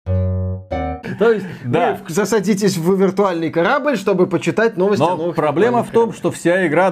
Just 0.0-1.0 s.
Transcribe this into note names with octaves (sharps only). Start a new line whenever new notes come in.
F#2
D#2 C4 D5 F#5